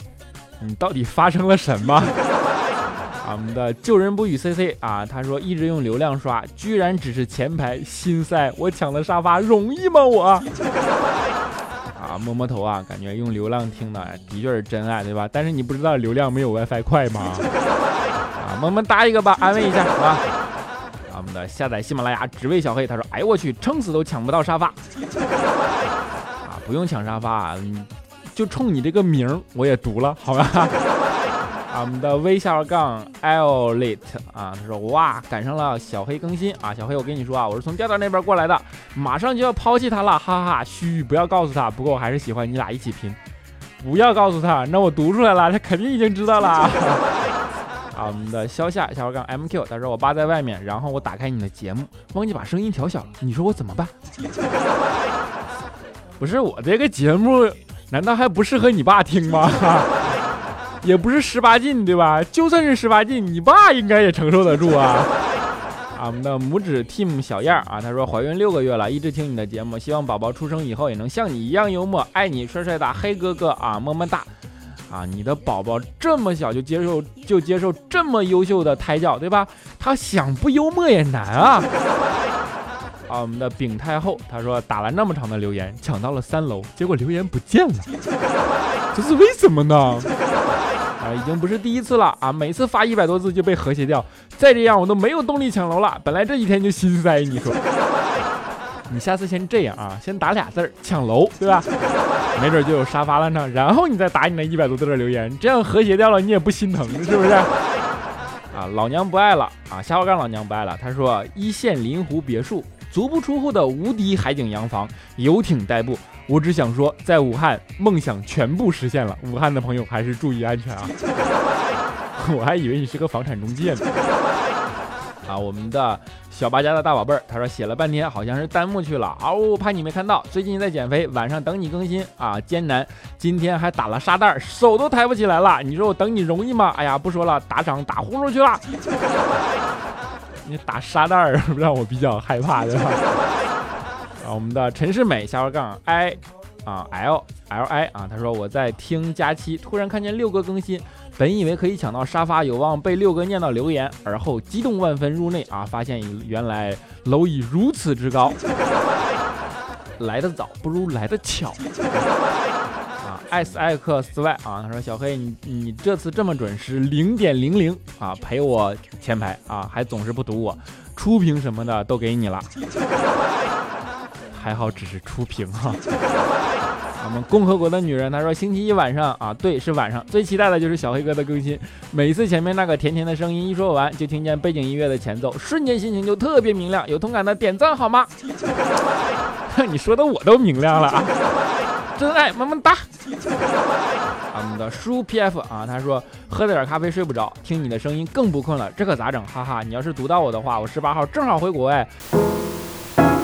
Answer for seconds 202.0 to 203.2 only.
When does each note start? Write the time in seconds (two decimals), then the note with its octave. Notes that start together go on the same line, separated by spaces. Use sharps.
202.13 E2 F3 G#3
202.98 B1 E2 C#4 F4 E5 G#5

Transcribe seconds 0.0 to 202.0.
你到底发生了什么？我们的救人不语 C C 啊，他说一直用流量刷，居然只是前排，心塞！我抢的沙发容易吗？我啊，摸摸头啊，感觉用流量听的的确是真爱，对吧？但是你不知道流量没有 WiFi 快吗？啊，么么哒一个吧，安慰一下，好吧？啊，我们的下载喜马拉雅只为小黑，他说，哎我去，撑死都抢不到沙发啊！不用抢沙发，就冲你这个名我也读了，好吧？我们的微笑杠 l l i t 啊，他说哇，赶上了小黑更新啊，小黑我跟你说啊，我是从调调那边过来的，马上就要抛弃他了，哈哈，嘘，不要告诉他，不过我还是喜欢你俩一起拼，不要告诉他，那我读出来了，他肯定已经知道了。啊，我们的肖夏小杠 mq，他说我爸在外面，然后我打开你的节目，忘记把声音调小了，你说我怎么办？不是我这个节目，难道还不适合你爸听吗？也不是十八禁，对吧？就算是十八禁，你爸应该也承受得住啊！啊，我们的拇指 team 小燕啊，她说怀孕六个月了，一直听你的节目，希望宝宝出生以后也能像你一样幽默，爱你帅帅的黑哥哥啊，么么哒！啊，你的宝宝这么小就接受就接受这么优秀的胎教，对吧？他想不幽默也难啊！啊，我们的丙太后，她说打了那么长的留言，抢到了三楼，结果留言不见了，这是为什么呢？啊，已经不是第一次了啊！每次发一百多字就被和谐掉，再这样我都没有动力抢楼了。本来这几天就心塞，你说，你下次先这样啊，先打俩字儿抢楼，对吧？没准就有沙发了呢。然后你再打你那一百多字的留言，这样和谐掉了，你也不心疼，是不是？啊，老娘不爱了啊！下划杠老娘不爱了。他说一线临湖别墅，足不出户的无敌海景洋房，游艇代步。我只想说，在武汉，梦想全部实现了。武汉的朋友还是注意安全啊！我还以为你是个房产中介呢。啊，我们的小八家的大宝贝儿，他说写了半天，好像是弹幕去了啊！我怕你没看到，最近在减肥，晚上等你更新啊，艰难。今天还打了沙袋，手都抬不起来了。你说我等你容易吗？哎呀，不说了，打赏打呼噜去了。你打沙袋让我比较害怕，对吧？我们的陈世美下划杠 i 啊 l l i 啊，他说我在听佳期，突然看见六哥更新，本以为可以抢到沙发，有望被六哥念到留言，而后激动万分入内啊，发现原来楼已如此之高，来得早不如来得巧啊！艾斯艾克斯外啊，他说小黑你你这次这么准时零点零零啊，陪我前排啊，还总是不堵我，初评什么的都给你了。还好只是初评哈。我们共和国的女人，她说星期一晚上啊，对，是晚上，最期待的就是小黑哥的更新。每次前面那个甜甜的声音一说完，就听见背景音乐的前奏，瞬间心情就特别明亮。有同感的点赞好吗？你说的我都明亮了！真爱么么哒。我们的书 PF 啊，他说喝了点咖啡睡不着，听你的声音更不困了，这可咋整？哈哈，你要是读到我的话，我十八号正好回国哎，